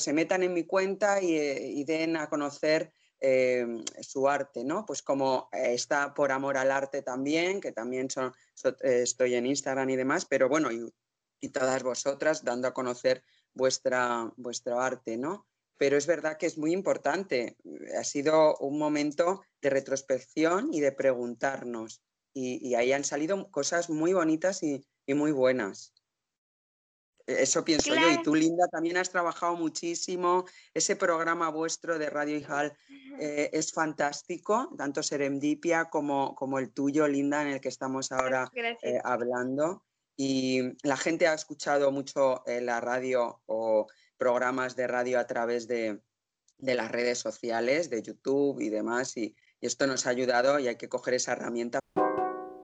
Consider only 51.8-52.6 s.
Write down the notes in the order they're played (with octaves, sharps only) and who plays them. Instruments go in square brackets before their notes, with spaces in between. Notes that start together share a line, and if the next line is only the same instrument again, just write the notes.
[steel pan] D#4 F#4 G4 B4 C5
F#4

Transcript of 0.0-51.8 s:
se metan en mi cuenta y, eh, den a conocer su arte, ¿no? Pues como está por amor al arte también, que también son, estoy en Instagram y demás, pero bueno, y, y, todas vosotras dando a conocer vuestra, vuestro arte, ¿no? Pero es verdad que es muy importante. Ha sido un momento de retrospección y de preguntarnos. Y, ahí han salido cosas muy bonitas y, muy buenas. Eso pienso yo. Y tú, Linda, también has trabajado muchísimo. Ese programa vuestro de Radio Hijal eh, es fantástico, tanto Serendipia como, como el tuyo, Linda, en el que estamos ahora eh, hablando y la gente ha escuchado mucho eh, la radio o programas de radio a través de, las redes sociales, de YouTube y demás, y, esto nos ha ayudado y hay que coger esa herramienta